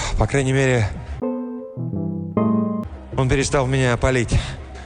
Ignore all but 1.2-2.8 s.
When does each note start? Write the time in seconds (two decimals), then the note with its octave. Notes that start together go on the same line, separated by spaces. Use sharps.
1.22 B3 A4 C5
1.77 B2 E3
1.93 G2 E3
2.37 A2 G3 A3 G#4 D#5 C6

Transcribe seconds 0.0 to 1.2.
По крайней мере,